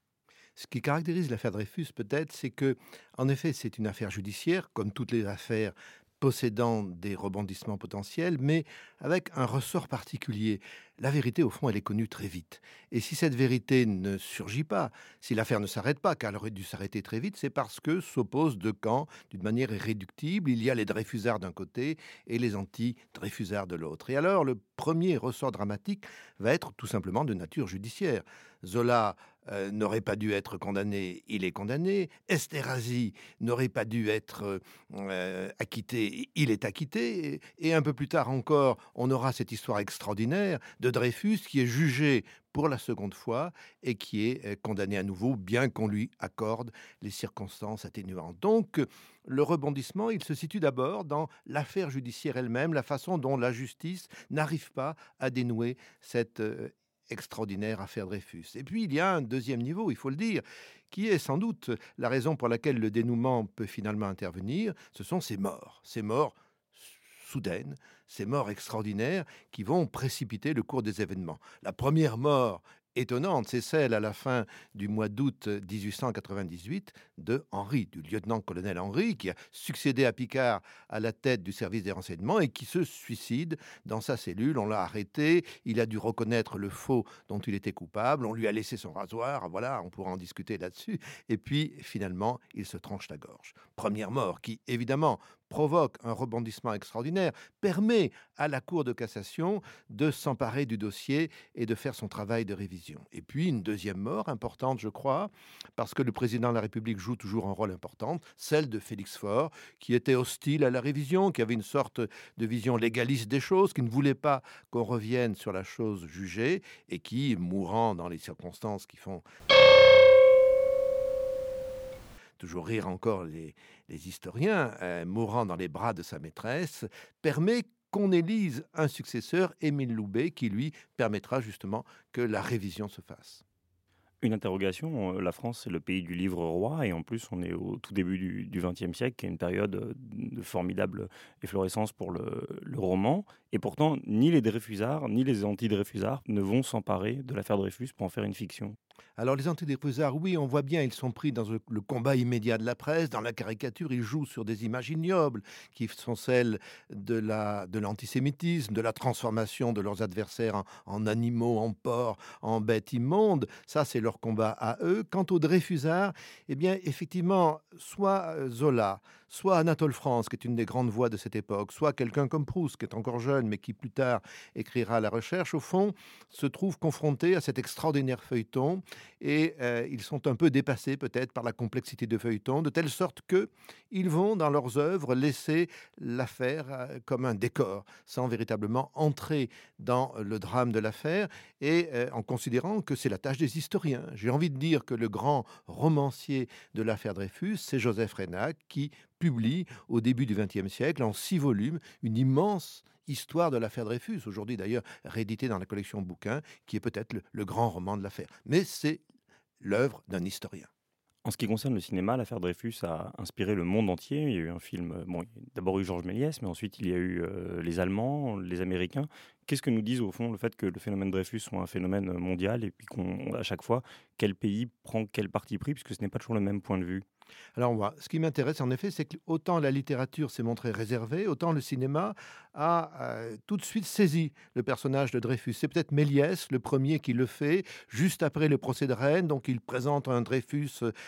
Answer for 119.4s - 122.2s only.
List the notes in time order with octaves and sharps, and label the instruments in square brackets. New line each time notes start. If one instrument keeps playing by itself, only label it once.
[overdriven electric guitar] C5 C#5